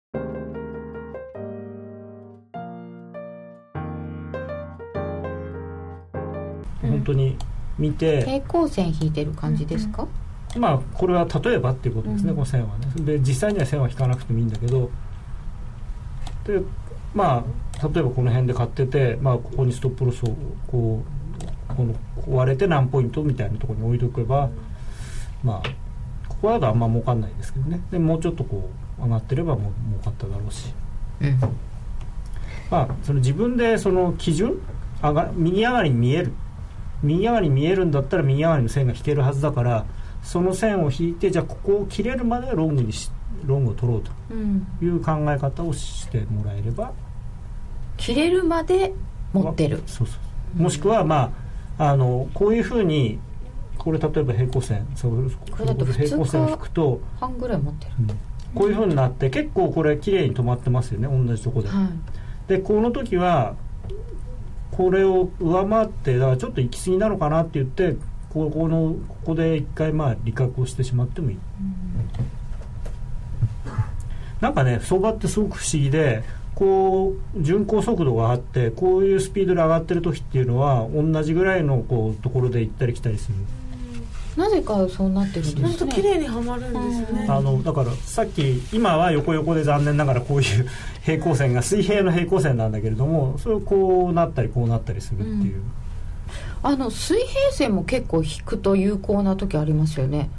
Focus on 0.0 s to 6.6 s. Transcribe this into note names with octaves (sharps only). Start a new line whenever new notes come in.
D2 C3 D#3 G#3 C5
C5
A#4
A#4
A#4
C5
G#2 G3 A#3 D#5
A#2 F3 A#3 F5
D5
F2 D#3 A#3
C5
D5
A#4
F2 D#3 G#3 D5
C5
A#4
F2 D#3 G#3 C5
D5